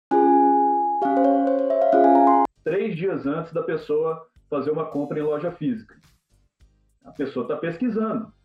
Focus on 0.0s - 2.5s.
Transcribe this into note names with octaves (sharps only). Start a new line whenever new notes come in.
C#4 F4 G#4 G#5
C#4 G4 F5
C5
C#5
C5
C#5
E5
F5
C#4 F4 G#4 F5
G#5
A#5
C6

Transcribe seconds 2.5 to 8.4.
três dias antes da pessoa fazer uma compra em loja física. A pessoa está pesquisando.